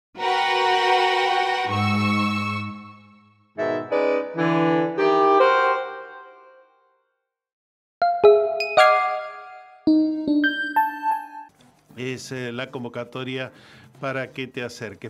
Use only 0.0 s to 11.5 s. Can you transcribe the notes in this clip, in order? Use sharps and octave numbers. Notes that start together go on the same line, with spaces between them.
F#4 A#4 B4 F#5 G5
G#2 C#6 E6
G#2 B2 D#3 E5
G#3 C#4 D#4 B4 D5
D3 E3
D#3 E4 G4
F#4 G4 A#4 C5
F5
G#4 E5
D#7
D#5 F#5 D6 F6 G#6 C7
D#4
D4
G6
A5
G#5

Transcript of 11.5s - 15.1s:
es eh, la convocatoria para que te acerques.